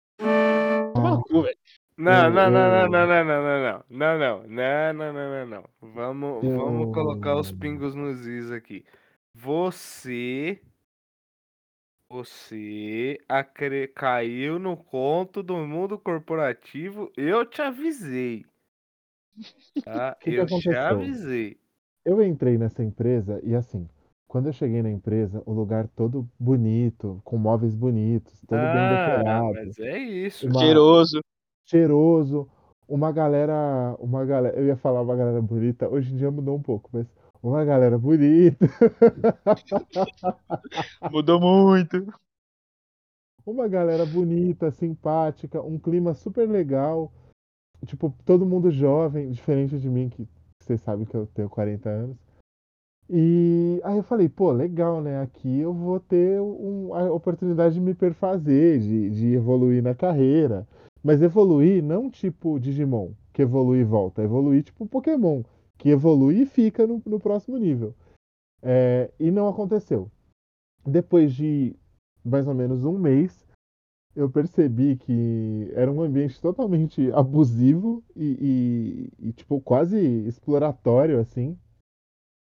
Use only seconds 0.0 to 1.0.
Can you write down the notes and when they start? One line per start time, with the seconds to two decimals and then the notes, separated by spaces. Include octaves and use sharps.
0.21 A3 D5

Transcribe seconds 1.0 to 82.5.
tomar no cu, velho. Não, não, não, não, não, não, não, não, não, não, não, não, não, não, não, não. Vamos, vamos colocar os pingos nos is aqui. Você, você acre... caiu no conto do mundo corporativo. Eu te avisei. Tá? Que que eu te aconteceu? avisei. Eu entrei nessa empresa e assim, quando eu cheguei na empresa, o lugar todo bonito, com móveis bonitos, todo bem Ah, decorado, mas é isso. Uma- Cheiroso. cheiroso, uma galera, uma galera, eu ia falar uma galera bonita, hoje em dia mudou um pouco, mas uma galera bonita, Mudou muito. uma galera bonita, simpática, um clima super legal, tipo, todo mundo jovem, diferente de mim, que vocês sabem que eu tenho 40 anos. E aí eu falei, pô, legal, né? Aqui eu vou ter um- a oportunidade de me perfazer, de, de evoluir na carreira. Mas evoluir não tipo Digimon, que evolui e volta. Evoluir tipo Pokémon, que evolui e fica no, no próximo nível. É, e não aconteceu. Depois de mais ou menos um mês, eu percebi que era um ambiente totalmente abusivo e, e- e, tipo, quase exploratório, assim.